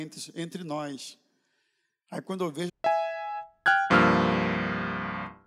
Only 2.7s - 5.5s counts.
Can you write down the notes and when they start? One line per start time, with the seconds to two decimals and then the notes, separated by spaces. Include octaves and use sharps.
2.84 E5 G#5
3.66 G5 F6 F#6 G#6
3.90 C2 G2 F3 A#3 E6 F6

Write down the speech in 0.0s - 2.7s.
entre, entre nós. Aí quando eu vejo,